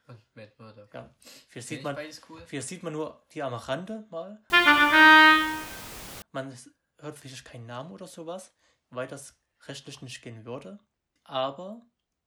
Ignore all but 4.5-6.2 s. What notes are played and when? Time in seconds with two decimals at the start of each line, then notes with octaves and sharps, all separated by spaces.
4.53 F4
4.66 D4
4.79 D4
4.92 D#4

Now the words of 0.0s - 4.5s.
Und Matt Murdock. Ja. Vielleicht sieht, man, cool. vielleicht sieht man nur die am Rande mal.